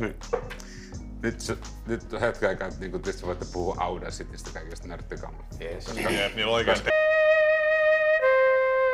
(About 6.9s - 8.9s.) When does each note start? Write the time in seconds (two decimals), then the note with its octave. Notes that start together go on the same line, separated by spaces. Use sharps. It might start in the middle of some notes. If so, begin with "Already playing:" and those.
Already playing: D#5
8.21 C5